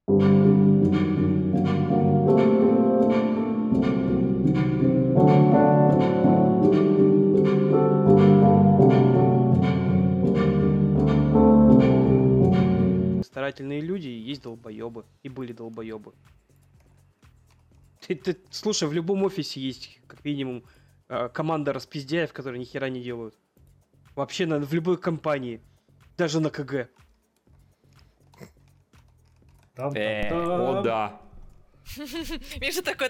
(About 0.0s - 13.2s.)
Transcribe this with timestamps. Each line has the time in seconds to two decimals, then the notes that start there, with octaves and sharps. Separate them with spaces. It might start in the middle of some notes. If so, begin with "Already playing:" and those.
0.08 G2 D3 G3 C4
0.45 G2 D3 G3 C4
0.81 F#2 D#3 F#3
1.17 F#2 D#3 F#3
1.53 G2 D3 F#3 A#3
1.89 G2 D3 F#3 A#3
2.26 A#2 A3 C4 G4
2.62 A#2 A3 C4 G4
2.98 A#2 A3 D4
3.34 A#2 A3 D4
3.70 C2 A#2 F#3 C4
4.07 C2 A#2 F#3 C4
4.43 C3 D#3 F#3 C4
4.79 C3 D#3 F#3 C4
5.15 D3 F#3 A3 D4
5.51 D3 F#3 A3 D4
5.88 A2 F#3 A3 C4
6.24 A2 F#3 A3 C4
6.61 D#3 G3 D4 G4
6.97 D#3 G3 D4 G4
7.33 D3 G3 C4 F#4 A4
7.69 D3 G3 C4 F#4 A4
8.05 G2 D3 G3 A#3
8.42 G2 D3 G3 A#3
8.78 C3 F#3 A3 D4
9.14 C3 F#3 A3 D4
9.51 F#2 F#3 C4
9.87 F#2 F#3 C4
10.23 D#2 D3 G3
10.59 D#2 D3 G3
10.95 D2 D3 A3 C4
11.32 D2 D3 A3 C4
11.67 C2 C3 G3
12.04 C2 C3 G3
12.40 F#2 F#3 A3
12.77 F#2 F#3 A3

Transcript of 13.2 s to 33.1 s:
старательные люди, и есть долбоебы. И были долбоебы. Ты, ты- слушай, в любом офисе есть как минимум э, команда распиздяев, которые ни хера не делают. Вообще на, в любой компании. Даже на КГ. Там, там, Э, там. О, да. Миша такой,